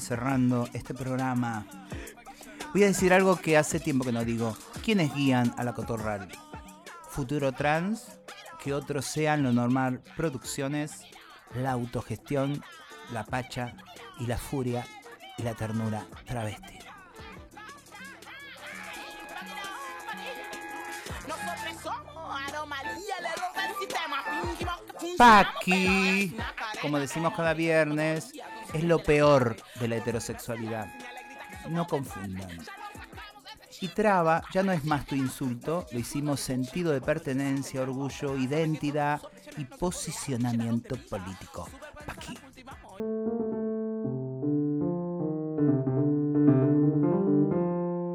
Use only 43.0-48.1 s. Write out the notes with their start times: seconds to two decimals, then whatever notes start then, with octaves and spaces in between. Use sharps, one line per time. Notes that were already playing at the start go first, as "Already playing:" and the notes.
Already playing: A3
43.26 A#3
43.39 A3
43.52 A3
44.04 C3
44.42 D3
44.81 F3
45.19 D#3
45.58 D3
45.67 C3
45.87 C3
45.97 D3
46.35 D3
46.47 C3
46.62 D3
46.74 D3
46.83 D#3
46.93 D3
47.03 F3
47.12 G3
47.27 D3
47.40 D#3
47.51 F3